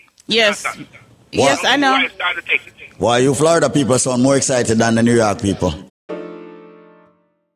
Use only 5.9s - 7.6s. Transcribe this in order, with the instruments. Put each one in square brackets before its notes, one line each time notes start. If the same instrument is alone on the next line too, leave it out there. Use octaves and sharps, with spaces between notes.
[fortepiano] F3 A3 D4 D#4 A4